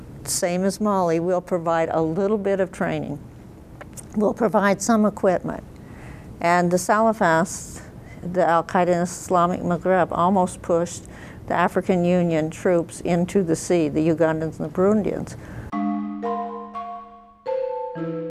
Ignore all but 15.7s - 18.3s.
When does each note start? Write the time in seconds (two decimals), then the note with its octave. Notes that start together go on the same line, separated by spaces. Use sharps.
15.72 G#3 D4 F5 C#6 D#6
16.23 A#4 F5 G#5 B5 C6
16.74 F5 C#6
17.46 B4 C5 A5
17.95 E3 D#4 E4 B4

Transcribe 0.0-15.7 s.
same as Mali, we'll provide a little bit of training, we'll provide some equipment. And the Salafists, the Al Qaeda and Islamic Maghreb, almost pushed the African Union troops into the sea, the Ugandans and the Burundians.